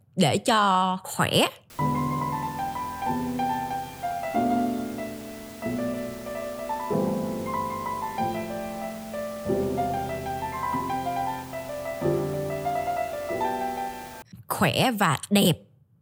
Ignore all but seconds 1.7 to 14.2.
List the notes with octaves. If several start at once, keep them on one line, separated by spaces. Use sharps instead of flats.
E1 E2 D3 B5
C6
C6
B5
A5
A5
G5
B5
G5
E2 C3 E3 B3 A5
G5
A5
G5
G5
F5
E5
E2 B2 A3 D4 F5
F5
E5
B1 B2 A3 E5
D5
D5
D5
E5
D5
E5
A5
B5
G1 G2 E3 A3 C4
C6
B5
C6
B5
A5
A1 A2 F3 A3 G5
E5
D5
E5
D5
E1 E2 C3 G3 D5
F5
G5
E5
G5
A5
C6
B5
F2 C3 F3 C4 B5
G5
F5
G5
A5
E5
D5
E5
F2 D3 G3 D5
D5
E5
F5
E5
F5
E5
D5
B1 B2 B3 E4 G4 E5
A5
G5
G5
G5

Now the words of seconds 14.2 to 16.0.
khỏe và đẹp